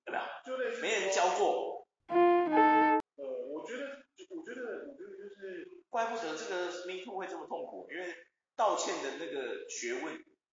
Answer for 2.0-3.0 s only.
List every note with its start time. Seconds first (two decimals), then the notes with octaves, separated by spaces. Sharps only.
2.11 F4
2.50 D#4 A4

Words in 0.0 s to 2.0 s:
有没有？就类似没人教过。